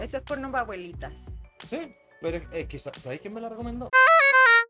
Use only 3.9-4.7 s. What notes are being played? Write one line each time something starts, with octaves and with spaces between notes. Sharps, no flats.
C5
E5
C#5
C5
A#4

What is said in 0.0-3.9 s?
Eso es porno para abuelitas. Sí, pero es, es que, sa- ¿sabéis quién me la recomendó?